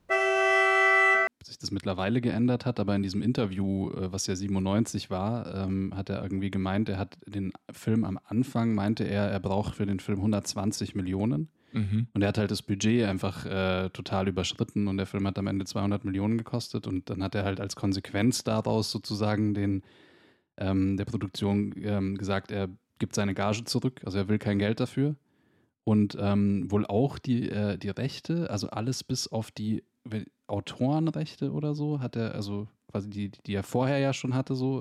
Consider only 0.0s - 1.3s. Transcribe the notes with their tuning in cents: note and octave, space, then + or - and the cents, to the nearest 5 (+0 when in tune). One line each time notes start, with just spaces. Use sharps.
G4 -35 E5 +5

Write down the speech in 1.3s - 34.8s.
sich das mittlerweile geändert hat, aber in diesem Interview, äh, was ja 97 war, ähm, hat er irgendwie gemeint, er hat den Film am Anfang, meinte er, er braucht für den Film 120 Millionen. Mhm. Und er hat halt das Budget einfach äh, total überschritten und der Film hat am Ende 200 Millionen gekostet und dann hat er halt als Konsequenz daraus sozusagen den ähm, der Produktion ähm, gesagt, er gibt seine Gage zurück, also er will kein Geld dafür. Und ähm, wohl auch die, äh, die Rechte, also alles bis auf die Autorenrechte oder so, hat er, also quasi die, die er vorher ja schon hatte, so